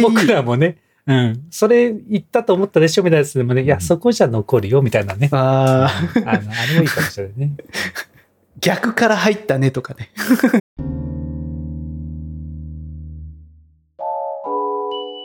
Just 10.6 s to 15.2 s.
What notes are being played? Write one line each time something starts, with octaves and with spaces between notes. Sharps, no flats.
D#2 C#3 C4
C#5 D#5 F5 G#5 A5
D4 G#4 B4 F#5 G#5 B5
F#7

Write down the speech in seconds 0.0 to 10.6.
僕らもね、うん。それ言ったと思ったでしょみたいなやつでもね、いや、そこじゃ残るよみたいなね。あーあの、あれもいいかもしれないね。逆から入ったねとかね。